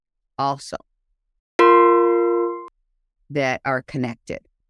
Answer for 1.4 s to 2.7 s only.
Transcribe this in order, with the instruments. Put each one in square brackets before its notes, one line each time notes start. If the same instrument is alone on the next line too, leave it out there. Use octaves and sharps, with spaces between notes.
[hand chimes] F4 A#4 [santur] C6